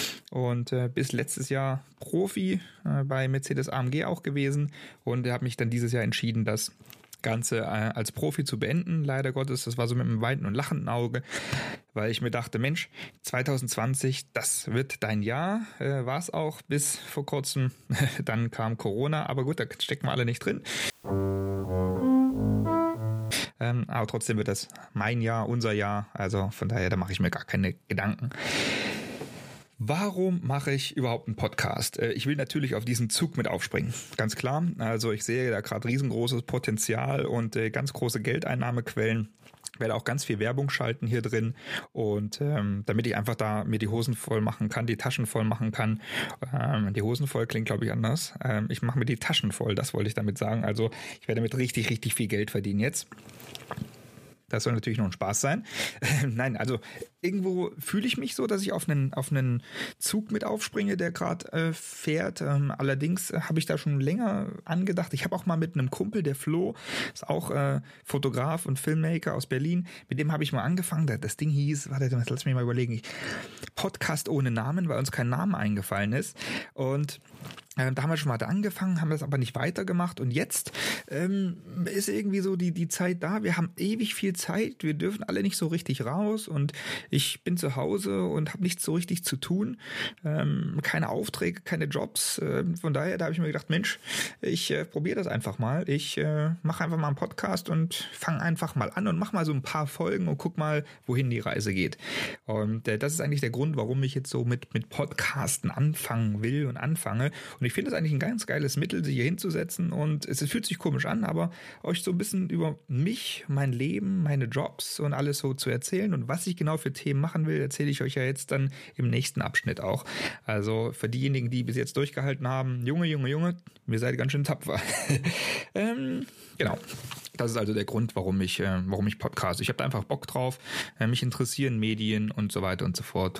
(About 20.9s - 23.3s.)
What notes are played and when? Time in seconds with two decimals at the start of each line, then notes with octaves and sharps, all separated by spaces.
21.05 G2
21.67 F#2
21.99 C4
22.35 G#1
22.69 E4
22.99 A2